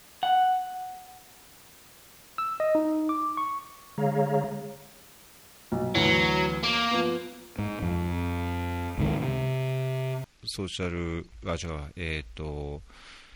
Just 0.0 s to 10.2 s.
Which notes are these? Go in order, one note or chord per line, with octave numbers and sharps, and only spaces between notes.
F#5
E6
D#5
D#4
D6
C#6
D3 G#3 G#4 C#5 F5 A#5
B1
D2 E3 F#3
A#3
F3 B3
G#2
F2
C#2 G#2 D#3
C3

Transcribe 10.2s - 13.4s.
ソーシャル、あ、違う、えっ、と、